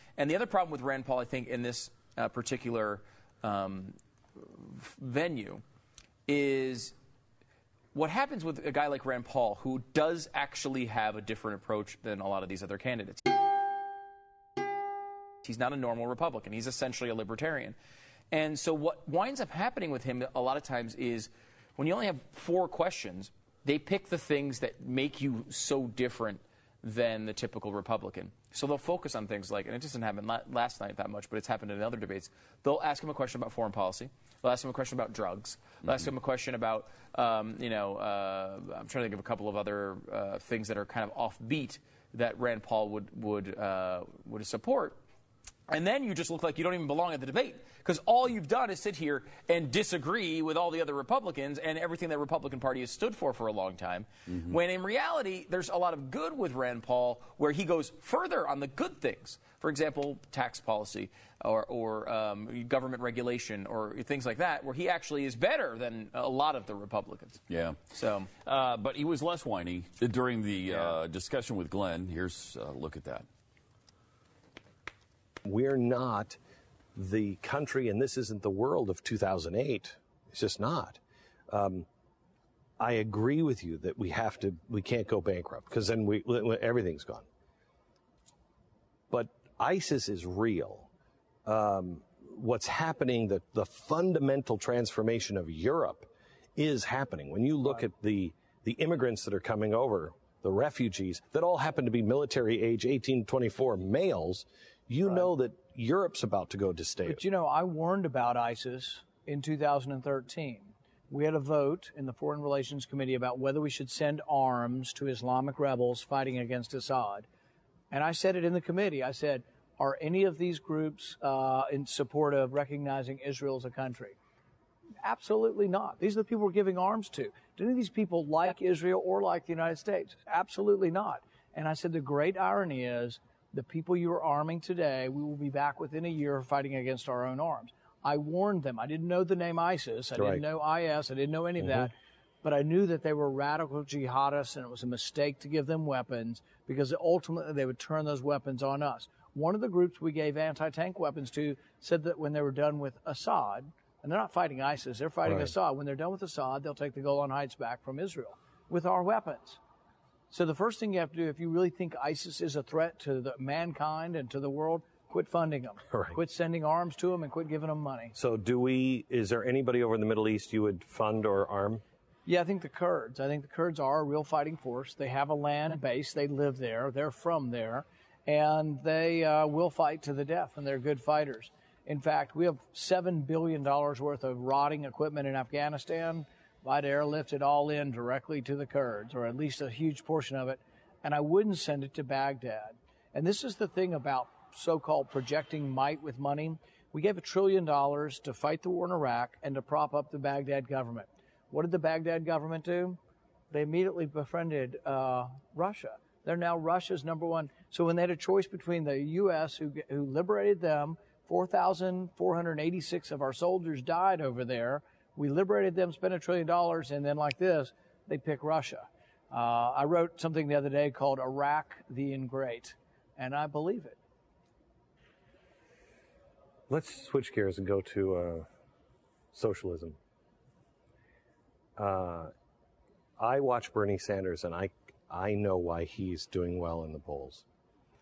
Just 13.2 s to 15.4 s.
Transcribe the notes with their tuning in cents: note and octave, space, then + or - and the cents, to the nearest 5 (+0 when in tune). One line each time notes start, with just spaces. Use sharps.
G4 +25
G4 +45